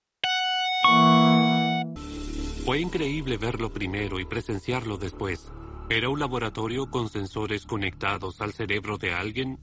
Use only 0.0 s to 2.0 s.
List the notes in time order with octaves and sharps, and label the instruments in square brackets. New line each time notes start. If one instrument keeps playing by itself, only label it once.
[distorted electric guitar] F#5
[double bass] E3 A#3 [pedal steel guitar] C#6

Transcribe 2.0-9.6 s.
Fue increíble verlo primero y presenciarlo después. ¿Era un laboratorio con sensores conectados al cerebro de alguien?